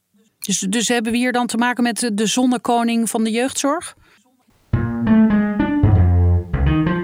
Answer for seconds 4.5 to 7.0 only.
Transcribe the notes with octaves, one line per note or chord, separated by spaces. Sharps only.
A#2
A3
G#3
D4
G#2
F2
C#2
D#3
F3